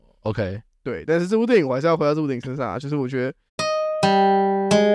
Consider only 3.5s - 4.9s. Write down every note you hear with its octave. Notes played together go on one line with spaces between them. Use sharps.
D#5
G3
G#3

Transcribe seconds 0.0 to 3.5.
，OK，对，但是这部电影我还是要回到这部电影身上啊，就是我觉得